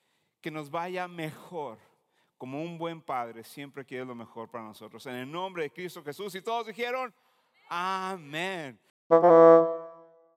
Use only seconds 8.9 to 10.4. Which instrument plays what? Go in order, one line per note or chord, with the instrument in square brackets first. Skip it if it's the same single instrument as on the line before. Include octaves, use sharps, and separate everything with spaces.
[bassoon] E3
F3
E3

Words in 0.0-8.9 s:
que nos vaya mejor. Como un buen padre, siempre quieres lo mejor para nosotros. En el nombre de Cristo Jesús. Y todos dijeron, amén.